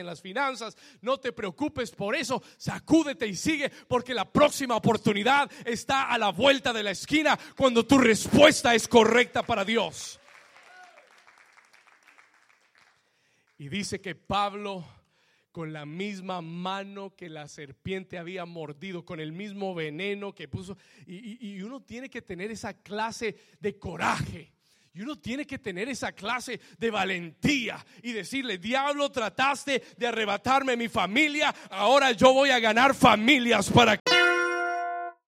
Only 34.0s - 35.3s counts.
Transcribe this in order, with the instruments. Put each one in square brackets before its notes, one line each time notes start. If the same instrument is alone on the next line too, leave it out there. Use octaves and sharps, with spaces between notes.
[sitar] F4 B4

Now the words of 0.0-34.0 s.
en las finanzas. No te preocupes por eso, sacúdete y sigue, porque la próxima oportunidad está a la vuelta de la esquina cuando tu respuesta es correcta para Dios. Y dice que Pablo con la misma mano que la serpiente había mordido, con el mismo veneno que puso. Y, uno tiene que tener esa clase de coraje. Y uno tiene que tener esa clase de valentía y decirle, diablo, trataste de arrebatarme mi familia, ahora yo voy a ganar familias para